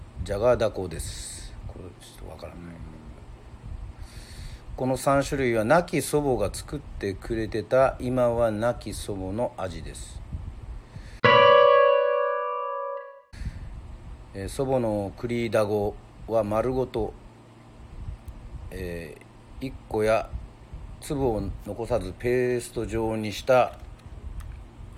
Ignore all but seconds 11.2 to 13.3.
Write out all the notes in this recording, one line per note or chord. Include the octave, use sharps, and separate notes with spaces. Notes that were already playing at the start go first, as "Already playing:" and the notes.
B4 C#5 D5 B5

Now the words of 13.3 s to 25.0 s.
えー祖母の栗だごは丸ごと、え 1個や 粒を残さずペースト状にした